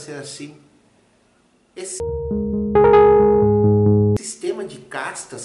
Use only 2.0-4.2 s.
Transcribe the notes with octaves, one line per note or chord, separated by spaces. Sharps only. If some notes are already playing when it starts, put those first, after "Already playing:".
Already playing: D#2 A#4
C#2
G#3
G#3
C#2 G#4
A#4
C#2 G#4
G#3
G#2
G#2
G#2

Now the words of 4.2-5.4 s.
sistema de castas